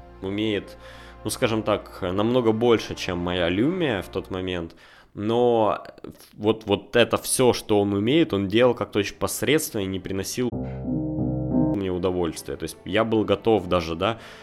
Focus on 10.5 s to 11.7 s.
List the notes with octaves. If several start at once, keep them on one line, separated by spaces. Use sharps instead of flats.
C2
C3 D#3
C2
C3 D#3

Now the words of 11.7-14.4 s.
мне удовольствия. То есть я был готов даже, да,